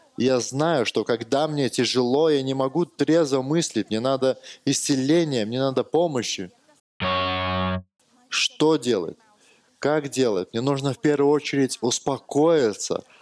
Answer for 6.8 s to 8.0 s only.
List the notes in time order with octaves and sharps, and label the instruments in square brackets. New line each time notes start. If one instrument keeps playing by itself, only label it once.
[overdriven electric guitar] F#2 C#5